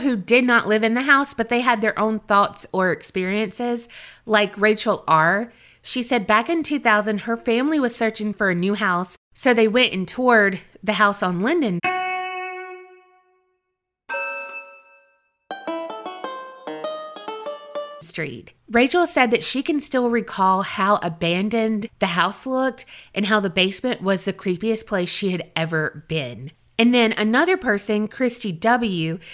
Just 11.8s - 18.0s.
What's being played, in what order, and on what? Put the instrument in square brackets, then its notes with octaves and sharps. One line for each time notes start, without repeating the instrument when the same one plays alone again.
[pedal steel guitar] F#4
[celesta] C#5 A#5 G6 [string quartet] E6
[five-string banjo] G5
E4
A4
F#4
C5
D#3
D#5
G#4
A4
D5
D5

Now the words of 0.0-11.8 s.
who did not live in the house, but they had their own thoughts or experiences, like Rachel R. She said back in 2000, her family was searching for a new house, so they went and toured the house on Linden